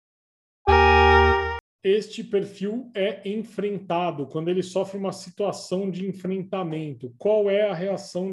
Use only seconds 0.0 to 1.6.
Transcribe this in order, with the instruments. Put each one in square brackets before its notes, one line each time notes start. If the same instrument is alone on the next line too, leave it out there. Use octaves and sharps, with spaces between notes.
[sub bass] D#2 [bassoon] G4 [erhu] A#4 [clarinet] G#5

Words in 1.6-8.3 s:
este perfil é enfrentado, quando ele sofre uma situação de enfrentamento, qual é a reação